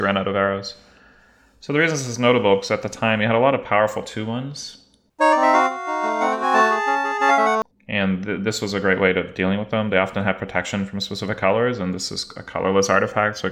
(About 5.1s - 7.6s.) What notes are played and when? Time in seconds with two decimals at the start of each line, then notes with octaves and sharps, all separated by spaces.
5.20 D#4 C#5
5.31 D5
5.37 C4
5.42 E5
5.53 F#4 F5
5.70 F#4
5.87 D#4
6.03 A3
6.20 C4 F#5
6.31 G5
6.37 F#4
6.42 G#5
6.54 A3 A5
6.70 G#4
6.87 C#4
7.04 G#4
7.21 C#4 A5
7.29 F5
7.37 A3 E5
7.46 F#5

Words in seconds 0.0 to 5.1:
You ran out of arrows. So the reason this is notable because at the time you had a lot of powerful two ones,